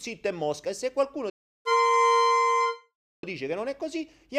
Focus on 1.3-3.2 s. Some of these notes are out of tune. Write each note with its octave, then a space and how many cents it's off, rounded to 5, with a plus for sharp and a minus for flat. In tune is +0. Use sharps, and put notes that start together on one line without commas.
A#4 +0 C6 -15